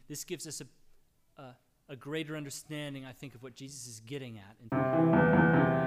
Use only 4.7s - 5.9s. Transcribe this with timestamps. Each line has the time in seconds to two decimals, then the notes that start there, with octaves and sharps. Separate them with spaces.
4.72 C3
4.93 E3
5.13 E2
5.33 E2
5.53 C3